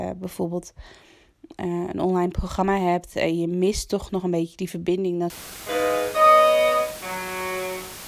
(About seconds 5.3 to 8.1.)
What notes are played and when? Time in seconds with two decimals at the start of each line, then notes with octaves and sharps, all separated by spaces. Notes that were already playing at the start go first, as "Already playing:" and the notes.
5.67 G#2 E3 G#3 B4 F5
6.15 B3 C#5 D#5
7.03 F#3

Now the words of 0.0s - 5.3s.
bijvoorbeeld uh, een online programma hebt en je mist toch nog een beetje die verbinding, dan